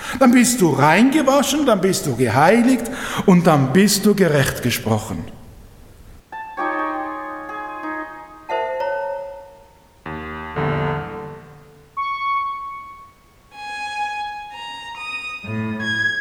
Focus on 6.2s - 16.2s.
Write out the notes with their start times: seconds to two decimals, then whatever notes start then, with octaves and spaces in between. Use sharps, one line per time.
6.32 A5
6.57 D#4 F4 G4 C#5
6.79 G#4
7.49 G#4
7.83 D#4
8.49 A#4 C5 E5 F#5 A5
8.80 C#5 A#5
10.06 D#2
10.56 A#1 E2 G2 D3
11.97 C#6
13.54 G#5
14.52 A#5
14.96 D#6
15.44 A2
15.82 G#6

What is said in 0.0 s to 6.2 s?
dann bist du reingewaschen, dann bist du geheiligt und dann bist du gerecht gesprochen.